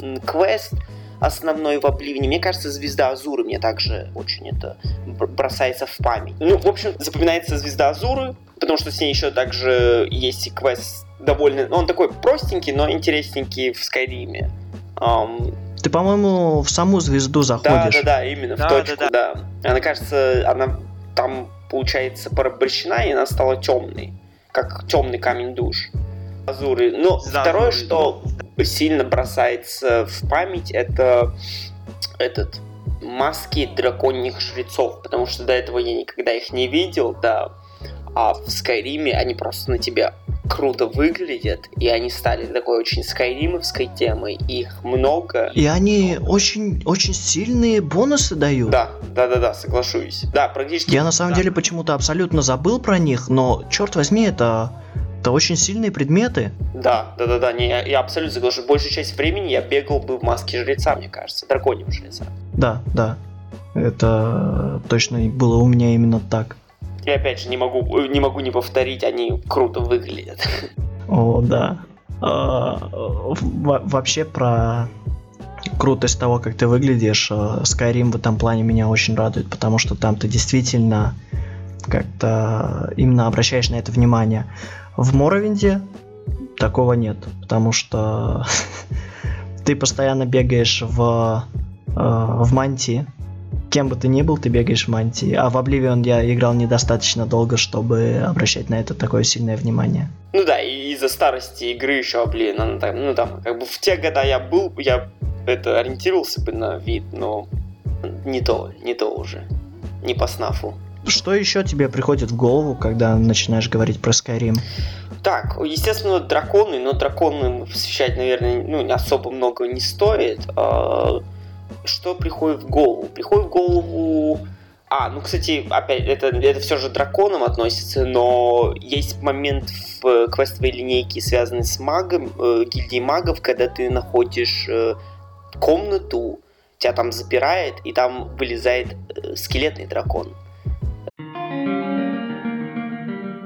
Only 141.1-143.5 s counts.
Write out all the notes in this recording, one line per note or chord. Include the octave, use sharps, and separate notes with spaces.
D#3
F4
C#4
G3
C#4
A#3
A#3
D#3
A#3
D#3
A#3
A#3
G3
G3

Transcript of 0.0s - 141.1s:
квест, основной в Обливне. Мне кажется, звезда Азуры мне также очень это бросается в память. Ну, в общем, запоминается звезда Азуры, потому что с ней еще также есть квест довольно... Ну, он такой простенький, но интересненький в Скайриме. Um, ты, по-моему, в саму звезду заходишь. Да, да, да, именно да, в точку, да, да. да. Она, кажется, она там, получается, порабощена, и она стала темной, как темный камень душ. Азуры. Но да, второе, что сильно бросается в память, это этот маски драконьих жрецов, потому что до этого я никогда их не видел, да. А в Скайриме они просто на тебя круто выглядят, и они стали такой очень скайримовской темой, их много. И они очень, очень сильные бонусы дают. Да, да, да, да, соглашусь. Да, практически. Я на самом да. деле почему-то абсолютно забыл про них, но черт возьми, это это очень сильные предметы. Да, да, да, да, не, я, я абсолютно соглашусь. Большую часть времени я бегал бы в маске жреца, мне кажется, драконьего жреца. Да, да. Это точно было у меня именно так. И опять же, не могу, не могу не повторить, они круто выглядят. О, да. А, вообще про крутость того, как ты выглядишь, э, Skyrim в этом плане меня очень радует, потому что там ты действительно как-то именно обращаешь на это внимание. В Моровинде такого нет, потому что ты постоянно бегаешь в, э, в мантии, кем бы ты ни был, ты бегаешь в мантии. А в Oblivion я играл недостаточно долго, чтобы обращать на это такое сильное внимание. Ну да, и из-за старости игры еще Oblivion, она там, ну там, как бы в те года я был, я это ориентировался бы на вид, но не то, не то уже, не по снафу. Что еще тебе приходит в голову, когда начинаешь говорить про Skyrim? Так, естественно, драконы, но драконы посвящать, наверное, ну, особо много не стоит. А, что приходит в голову? Приходит в голову... А, ну, кстати, опять, это, это все же драконам относится, но есть момент в квестовой линейке, связанный с магом, э, гильдией магов, когда ты находишь э, комнату, тебя там запирает, и там вылезает э, скелетный дракон. Э,